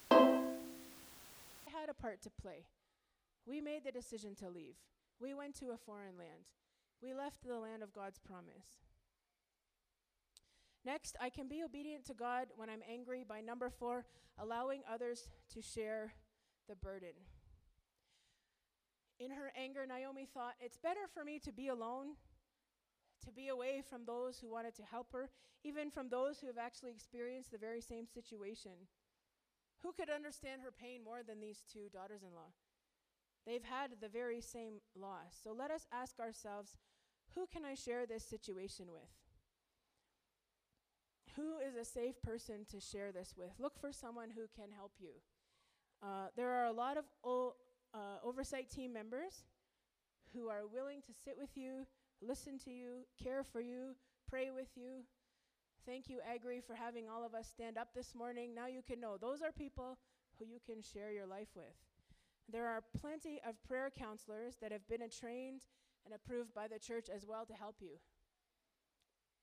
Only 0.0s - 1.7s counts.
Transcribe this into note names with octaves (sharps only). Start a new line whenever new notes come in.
C4 E4 C5